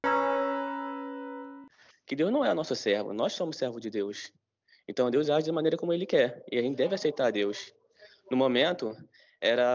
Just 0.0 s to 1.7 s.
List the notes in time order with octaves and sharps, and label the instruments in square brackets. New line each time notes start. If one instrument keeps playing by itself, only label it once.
[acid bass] C#4 [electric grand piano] B4 A#5 E6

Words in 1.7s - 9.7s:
Que Deus não é nosso servo, nós somos servos de Deus. Então, Deus age da maneira como Ele quer. E a gente deve aceitar Deus. no momento, era